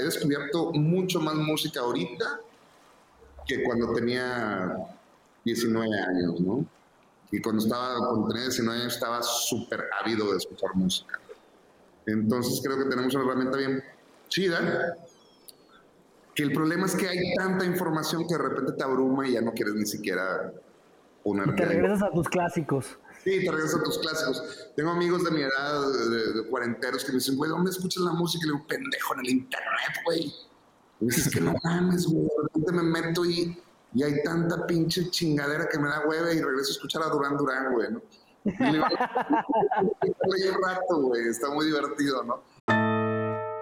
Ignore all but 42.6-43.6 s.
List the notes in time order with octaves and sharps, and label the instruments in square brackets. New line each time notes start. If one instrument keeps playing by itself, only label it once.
[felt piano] A2 A6 [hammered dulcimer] A4 D#5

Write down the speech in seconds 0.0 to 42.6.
He descubierto mucho más música ahorita que cuando tenía 19 años, ¿no? Y cuando estaba, cuando tenía 19 años, estaba súper ávido de escuchar música. Entonces creo que tenemos una herramienta bien chida. Que el problema es que hay tanta información que de repente te abruma y ya no quieres ni siquiera ponerte. Te regresas a tus clásicos. Sí, te regresas a tus clásicos. Tengo amigos de mi edad, de, de cuarenteros, que me dicen, güey, ¿dónde escuchas la música? Y le digo, pendejo, en el internet, güey. Y dices que no mames, güey. De repente me meto y, y hay tanta pinche chingadera que me da hueva y regreso a escuchar a Durán Durán, güey, ¿no? Y le digo, "Oye, un rato, güey, está muy divertido, ¿no?